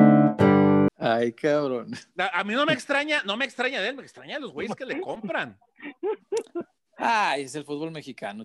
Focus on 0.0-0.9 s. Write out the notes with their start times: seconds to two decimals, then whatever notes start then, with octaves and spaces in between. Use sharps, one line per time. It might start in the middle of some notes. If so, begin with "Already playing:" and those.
Already playing: D3 A3 C4 D#4
0.39 G2 D3 G3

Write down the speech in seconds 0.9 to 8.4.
Ay, cabrón. A, a mí no me extraña, no me extraña de él, me extraña de los güeyes que le compran. Ay, es el fútbol mexicano.